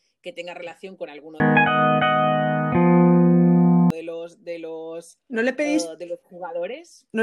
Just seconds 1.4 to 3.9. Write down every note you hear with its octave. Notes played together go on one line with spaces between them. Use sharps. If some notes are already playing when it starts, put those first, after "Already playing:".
Already playing: D#3 G#3 B3
G#5
D#5 F#5
D#5 F#5
F3 B3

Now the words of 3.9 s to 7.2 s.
de los de los, ¿No le pedís, de los jugadores. ¿No